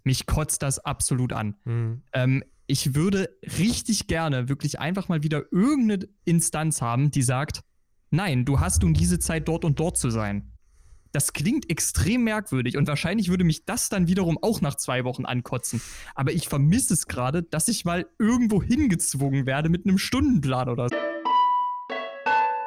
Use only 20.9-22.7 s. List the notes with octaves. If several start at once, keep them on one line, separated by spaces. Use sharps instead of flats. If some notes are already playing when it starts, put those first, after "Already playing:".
E4 D5
B5
C#5 E5
B4 C#5 A5